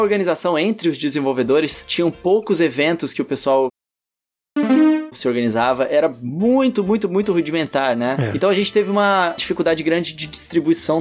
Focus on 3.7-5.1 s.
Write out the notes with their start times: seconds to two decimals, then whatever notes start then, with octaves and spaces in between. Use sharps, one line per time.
4.56 D4
4.63 A3
4.69 C4
4.76 D#4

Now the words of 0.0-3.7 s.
a organização entre os desenvolvedores tinham poucos eventos que o pessoal